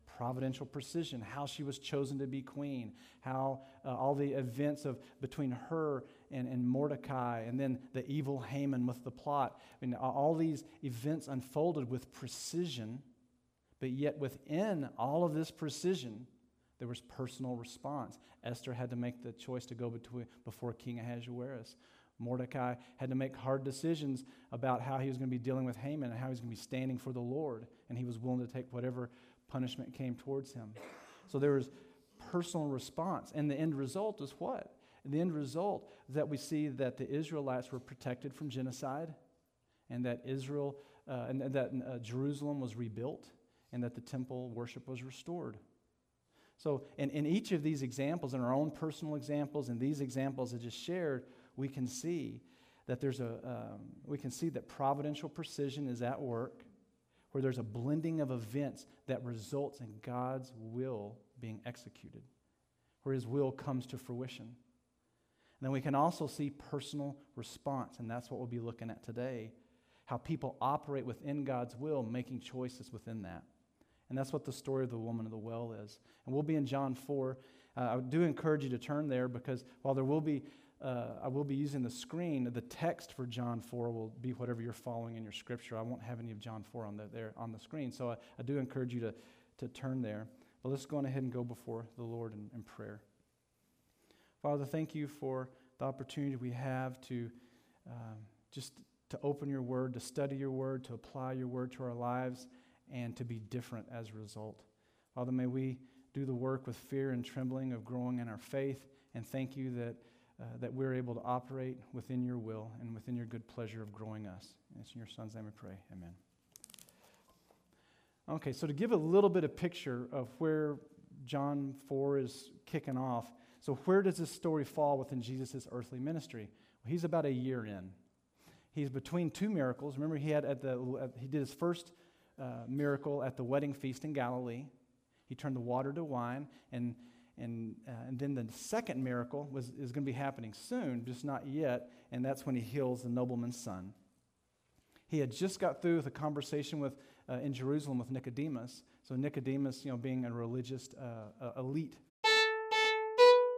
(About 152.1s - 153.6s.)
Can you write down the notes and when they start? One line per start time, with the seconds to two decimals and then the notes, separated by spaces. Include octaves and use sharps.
152.24 A4
152.72 A4
153.18 B4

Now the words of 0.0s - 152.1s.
providential precision, how she was chosen to be queen, how uh, all the events of between her and, and Mordecai, and then the evil Haman with the plot. I mean, all these events unfolded with precision but yet, within all of this precision, there was personal response. Esther had to make the choice to go between, before King Ahasuerus. Mordecai had to make hard decisions about how he was going to be dealing with Haman and how he was going to be standing for the Lord. And he was willing to take whatever punishment came towards him. So there was personal response. And the end result is what? The end result is that we see that the Israelites were protected from genocide and that Israel uh, and that uh, Jerusalem was rebuilt and that the temple worship was restored. So, in, in each of these examples, in our own personal examples, and these examples I just shared, we can see that there's a, um, we can see that providential precision is at work, where there's a blending of events that results in God's will being executed, where His will comes to fruition. And then we can also see personal response, and that's what we'll be looking at today how people operate within God's will, making choices within that. And that's what the story of the woman of the well is. And we'll be in John 4. Uh, I do encourage you to turn there because while there will be, uh, I will be using the screen, the text for John 4 will be whatever you're following in your scripture. I won't have any of John 4 on the, there on the screen. So I, I do encourage you to, to turn there. But let's go ahead and go before the Lord in, in prayer. Father, thank you for the opportunity we have to um, just to open your word, to study your word, to apply your word to our lives, and to be different as a result. Father, may we do the work with fear and trembling of growing in our faith, and thank you that, uh, that we're able to operate within your will and within your good pleasure of growing us. it's in your son's name we pray. Amen. Okay, so to give a little bit of picture of where John 4 is kicking off, so where does this story fall within Jesus' earthly ministry? Well, he's about a year in. He's between two miracles. Remember, he, had at the, he did his first uh, miracle at the wedding feast in Galilee. He turned the water to wine. And, and, uh, and then the second miracle was, is going to be happening soon, just not yet. And that's when he heals the nobleman's son. He had just got through with a conversation with, uh, in Jerusalem with Nicodemus. So Nicodemus, you know, being a religious uh, elite,